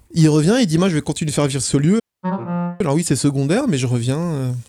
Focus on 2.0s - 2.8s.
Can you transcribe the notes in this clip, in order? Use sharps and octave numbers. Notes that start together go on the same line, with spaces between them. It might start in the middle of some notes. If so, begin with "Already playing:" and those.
F#3
G3
A#2
F3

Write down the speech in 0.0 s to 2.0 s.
Il revient, il dit Moi, je vais continuer de faire vivre ce lieu.